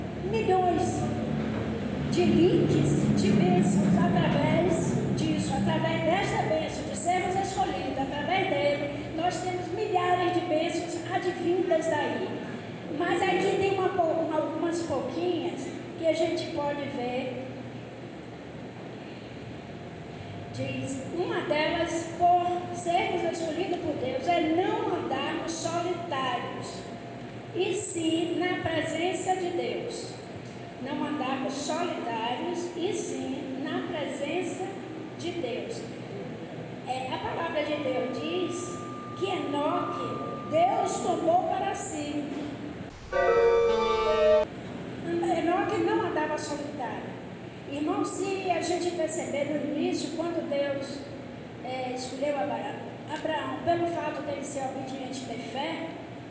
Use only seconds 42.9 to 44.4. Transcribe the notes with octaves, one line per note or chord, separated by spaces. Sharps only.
F#3 C5 C#5 F5 D6
A#4
A3
D#5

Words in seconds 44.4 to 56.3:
Enoque não andava solitário. Irmão, se a gente perceber no início, quando Deus é, escolheu Abraão, pelo fato dele ser obediente e ter fé,